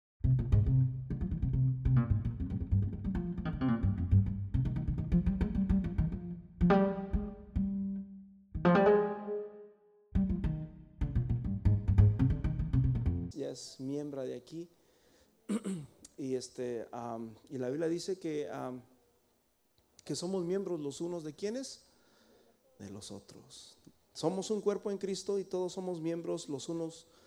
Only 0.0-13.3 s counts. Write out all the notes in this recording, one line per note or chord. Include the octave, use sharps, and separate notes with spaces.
C3
A#2
G#2
C3
D3
F3
D#3
C3
C3
C3
A#2
G#2
A#2
F2
G2
F2
G2
G#2
D#3
G3
F3
F3
D#3
D3
C3
A#2
G2
F2
G2
G2
C3
D#3
D#3
D3
D#3
F3
G3
G#3
G3
G3
F3
D#3
F3
F3
G3
G#3
G3
D#3
F3
G3
G#3
G3
F3
D#3
D3
A#2
A#2
G2
G#2
G2
G#2
C3
D3
D#3
D#3
C3
C3
A#2
F2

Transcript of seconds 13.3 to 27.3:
ya es miembro de aquí. y, este, y la Biblia dice que, que somos miembros los unos de quienes? De los otros. Somos un cuerpo en Cristo y todos somos miembros los unos